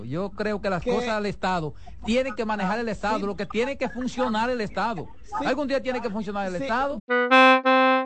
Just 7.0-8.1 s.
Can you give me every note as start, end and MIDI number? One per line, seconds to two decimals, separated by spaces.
7.10 7.25 59
7.31 7.54 60
7.65 8.01 60